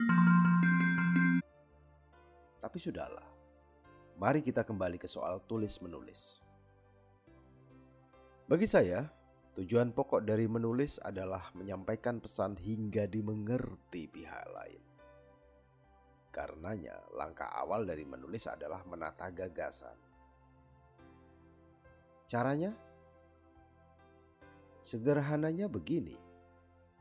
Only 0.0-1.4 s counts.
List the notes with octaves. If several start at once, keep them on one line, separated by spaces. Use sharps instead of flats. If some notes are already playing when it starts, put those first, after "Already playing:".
Already playing: A#3
F3
C6
F3
F3
C4
C4
F3
C4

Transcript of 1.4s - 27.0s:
Tapi sudahlah, mari kita kembali ke soal tulis-menulis. Bagi saya, tujuan pokok dari menulis adalah menyampaikan pesan hingga dimengerti pihak lain. Karenanya, langkah awal dari menulis adalah menata gagasan. Caranya Sederhananya begini.